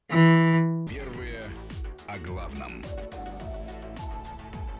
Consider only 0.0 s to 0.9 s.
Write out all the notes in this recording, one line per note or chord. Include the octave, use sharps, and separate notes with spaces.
E3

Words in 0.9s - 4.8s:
Первые о главном.